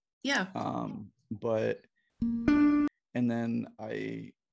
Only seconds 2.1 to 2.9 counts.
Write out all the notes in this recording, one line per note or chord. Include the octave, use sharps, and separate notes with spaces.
A#3
D4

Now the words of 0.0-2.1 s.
yeah. um but